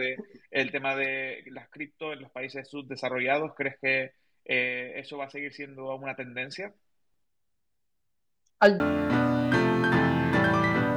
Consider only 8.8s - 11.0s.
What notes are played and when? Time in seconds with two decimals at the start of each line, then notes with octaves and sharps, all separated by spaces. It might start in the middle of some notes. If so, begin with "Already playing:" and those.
Already playing: F2 D3 A3 D4 F6
9.10 B2 B3 D4
9.51 C3 F3 A3 G6
9.84 G6
9.92 F2 C3 E3 A3 A6
10.33 A2 E3 G3 A6
10.44 G6
10.54 D6
10.64 B6
10.74 B2 G3 B3 D4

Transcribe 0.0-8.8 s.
de el tema de las cripto en los países subdesarrollados. ¿Crees que eh, eso va a seguir siendo una tendencia? Hay